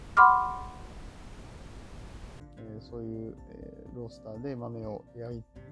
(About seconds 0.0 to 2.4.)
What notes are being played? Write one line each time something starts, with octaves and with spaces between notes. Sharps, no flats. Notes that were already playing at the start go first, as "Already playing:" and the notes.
F#5 B5 C6 D6 F6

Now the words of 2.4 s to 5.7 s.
えー、そういう、えー、ロースターで豆を焼